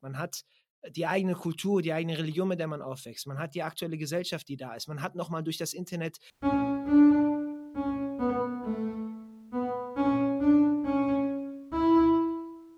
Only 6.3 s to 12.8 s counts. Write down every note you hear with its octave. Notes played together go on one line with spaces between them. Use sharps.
C#4
D4
C#4
B3
A3
B3
C#4
D4
C#4
E4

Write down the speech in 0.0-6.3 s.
Man hat die eigene Kultur, die eigene Religion, mit der man aufwächst. Man hat die aktuelle Gesellschaft, die da ist. Man hat nochmal durch das Internet